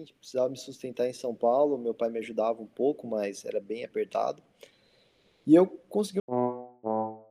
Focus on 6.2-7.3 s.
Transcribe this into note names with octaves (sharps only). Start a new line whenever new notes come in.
B2
A2